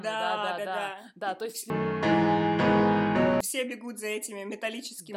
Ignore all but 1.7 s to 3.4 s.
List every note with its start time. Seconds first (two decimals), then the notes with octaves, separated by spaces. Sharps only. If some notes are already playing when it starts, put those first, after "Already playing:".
Already playing: F#2 D#3 A3
2.03 G#2 E3 G#3
2.59 G#1 G#2 E3 G#3 B3
3.15 C#2 B2 F#3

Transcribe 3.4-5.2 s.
все бегут за этими металлическими